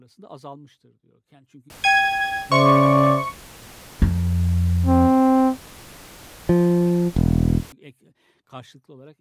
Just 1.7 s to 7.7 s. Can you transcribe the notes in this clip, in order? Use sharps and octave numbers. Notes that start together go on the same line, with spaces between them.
G5 G#6 D#7
C#3 C5 D5 E5 C6 C#6
F2
C4
F3
E1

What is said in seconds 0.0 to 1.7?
arasında azalmıştır diyor. Yani çünkü